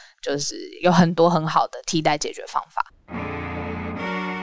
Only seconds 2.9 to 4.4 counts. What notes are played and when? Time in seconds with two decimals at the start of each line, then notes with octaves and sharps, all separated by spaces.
3.10 F2 A#2 D3 G#3
3.96 F#3 D4 F#4 A#4